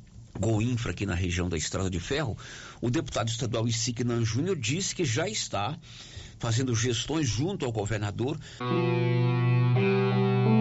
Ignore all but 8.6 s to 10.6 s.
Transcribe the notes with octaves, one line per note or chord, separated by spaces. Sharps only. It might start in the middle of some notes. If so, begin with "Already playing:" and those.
Already playing: B2
F3
B2 G3
G3
A3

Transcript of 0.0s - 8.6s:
Goinfra aqui na região da Estrada de Ferro, o deputado estadual Isignan Júnior disse que já está fazendo gestões junto ao governador